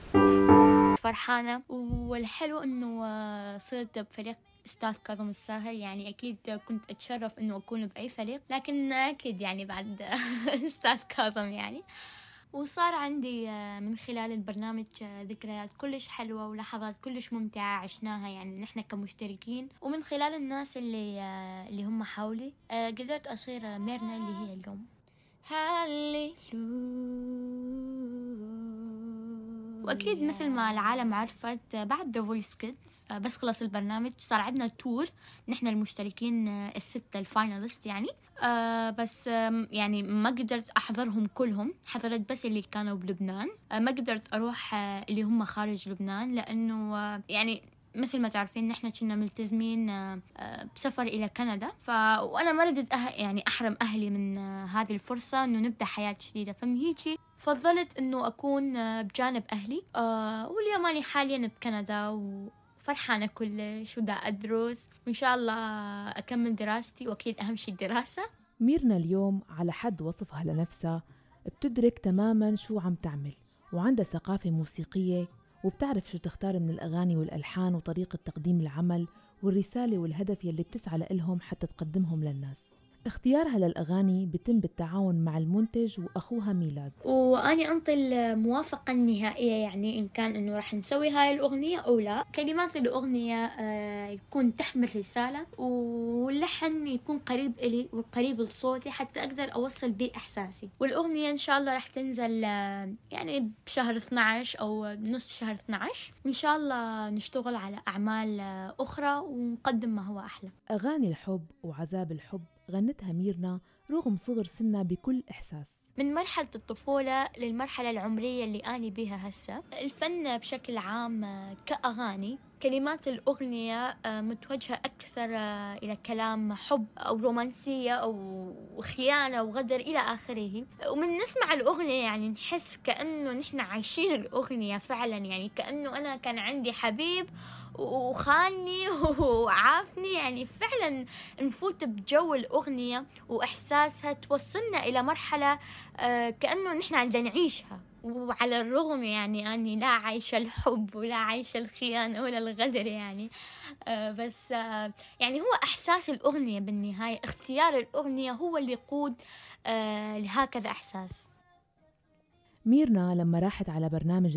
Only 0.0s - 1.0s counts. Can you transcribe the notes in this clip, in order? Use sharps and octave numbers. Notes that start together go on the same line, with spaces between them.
G2 G4
G2 A4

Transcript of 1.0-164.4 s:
فرحانة. والحلو إنه آه، صرت بفريق أستاذ كاظم الساهر. يعني أكيد كنت أتشرف إنه أكون بأي فريق. لكن أكيد يعني بعد أستاذ كاظم يعني. وصار عندي آه، من خلال البرنامج آه، ذكريات كلش حلوة ولحظات كلش ممتعة عشناها يعني نحن كمشتركين. ومن خلال الناس اللي آه، اللي هم حولي قدرت أصير ميرنا اللي هي اليوم. وأكيد مثل ما العالم عرفت بعد The Voice Kids بس خلص البرنامج صار عندنا tour نحن المشتركين آه، الستة الفاينالست يعني. آه، بس يعني ما قدرت أحضرهم كلهم. حضرت بس اللي كانوا بلبنان. آه، ما قدرت أروح آه، اللي هم خارج لبنان لأنه آه، يعني مثل ما تعرفين نحن كنا ملتزمين آه، آه، بسفر إلى كندا. ف... وأنا ما ردت أه... يعني أحرم أهلي من آه، هذه الفرصة إنه نبدأ حياة جديدة. فمن هيجي فضلت إنه أكون آه، بجانب أهلي. آه، واليوم حاليا بكندا وفرحانة كلش ودا أدرس. وإن شاء الله أكمل دراستي وأكيد أهم شي الدراسة. ميرنا اليوم على حد وصفها لنفسها بتدرك تماما شو عم تعمل وعندها ثقافة موسيقية وبتعرف شو تختار من الأغاني والألحان وطريقة تقديم العمل والرسالة والهدف يلي بتسعى لإلهم حتى تقدمهم للناس. اختيارها للأغاني بتم بالتعاون مع المنتج وأخوها ميلاد. وأني أنطي الموافقة النهائية يعني إن كان إنه راح نسوي هاي الأغنية أو لا. كلمات الأغنية آه، يكون تحمل رسالة واللحن يكون قريب إلي وقريب لصوتي حتى أقدر أوصل بيه إحساسي. والأغنية إن شاء الله راح تنزل آه، يعني بشهر 12 أو بنص شهر 12 إن شاء الله نشتغل على أعمال آه، أخرى ونقدم ما هو أحلى. أغاني الحب وعذاب الحب غنتها ميرنا رغم صغر سنها بكل إحساس. من مرحلة الطفولة للمرحلة العمرية اللي أنا بيها هسه الفن بشكل عام كأغاني كلمات الأغنية آه، متوجهة أكثر آه، إلى كلام حب أو رومانسية أو خيانة وغدر إلى آخره. ومن نسمع الأغنية يعني نحس كأنه نحن عايشين الأغنية فعلا. يعني كأنه أنا كان عندي حبيب وخاني وعافني. يعني فعلا نفوت بجو الأغنية وإحساسها توصلنا إلى مرحلة آه، كأنه نحن عندنا نعيشها. وعلى الرغم يعني أني لا عايشة الحب ولا عايشة الخيانة ولا الغدر يعني آه، بس آه، يعني هو إحساس الأغنية بالنهاية اختيار الأغنية هو اللي يقود آه، لهكذا إحساس. ميرنا لما راحت على برنامج